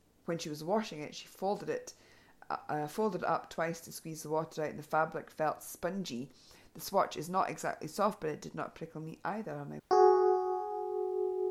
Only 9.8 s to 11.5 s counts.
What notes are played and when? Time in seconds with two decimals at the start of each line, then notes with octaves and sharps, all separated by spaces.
9.91 F#4 G#4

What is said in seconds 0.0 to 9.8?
when she was washing it, she folded it, uh, folded up twice to squeeze the water out, and the fabric felt spongy. The swatch is not exactly soft, but it did not prickle me either, and I